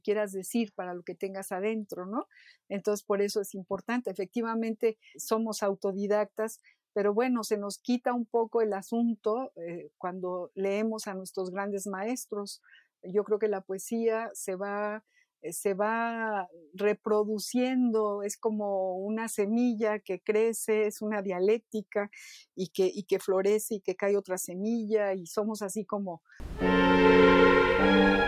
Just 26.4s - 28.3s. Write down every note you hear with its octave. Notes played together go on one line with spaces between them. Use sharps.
F#2 A4 A#4 C5
G2 A#4 G#5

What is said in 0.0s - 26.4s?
quieras decir, para lo que tengas adentro, ¿no? Entonces, por eso es importante. Efectivamente, somos autodidactas, pero bueno, se nos quita un poco el asunto eh, cuando leemos a nuestros grandes maestros. Yo creo que la poesía se va, eh, se va reproduciendo, es como una semilla que crece, es una dialéctica y que, y que florece y que cae otra semilla y somos así como